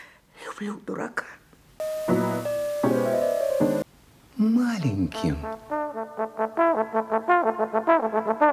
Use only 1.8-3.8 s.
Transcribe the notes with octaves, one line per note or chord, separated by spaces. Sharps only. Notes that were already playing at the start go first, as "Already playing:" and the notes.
Already playing: D#5
A#2 F#3 B3 E4
D5
B2 G#3 C#4 E4 G4
C5
B4
E5
D#5
D5
C#5
C5
D#3 G#3 B3 D4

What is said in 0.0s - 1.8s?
люблю дурака.